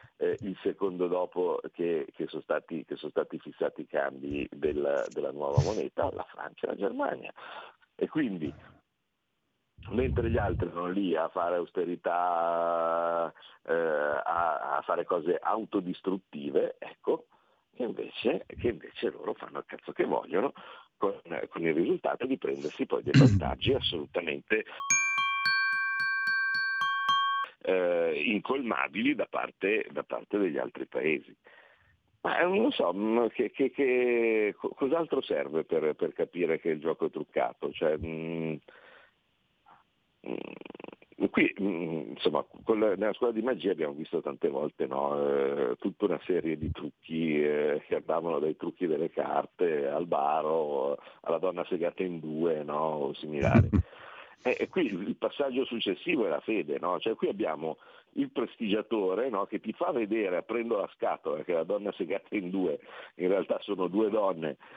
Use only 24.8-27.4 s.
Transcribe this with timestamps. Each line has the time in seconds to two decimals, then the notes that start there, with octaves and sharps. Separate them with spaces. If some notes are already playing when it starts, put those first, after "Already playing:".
Already playing: C#6
24.90 G6 D7
25.18 C#6
25.46 G6
25.73 G6
26.00 G6
26.27 G6
26.55 G6
26.81 C#6
27.09 C#6